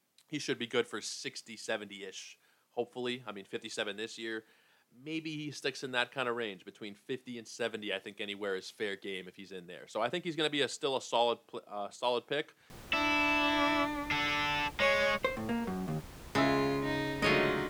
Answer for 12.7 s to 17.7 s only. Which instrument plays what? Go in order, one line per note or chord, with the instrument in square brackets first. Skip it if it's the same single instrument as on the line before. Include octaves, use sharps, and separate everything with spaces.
[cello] D4 [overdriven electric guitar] E4
[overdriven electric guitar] D4 A4
[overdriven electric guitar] G#3 [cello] C#5
[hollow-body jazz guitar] C5
A2
A#3
F#2
D#2
[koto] C#3 [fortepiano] G#3 E5 [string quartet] F4
[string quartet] D#4
[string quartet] D3 F#3 D#4 [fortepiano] G#3 A3 [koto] F4 C#5 D#5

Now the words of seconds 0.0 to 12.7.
he should be good for 60, 70 ish, hopefully. I mean, 57 this year. Maybe he sticks in that kind of range between 50 and 70. I think anywhere is fair game if he's in there. So I think he's going to be a still a solid, uh, solid pick.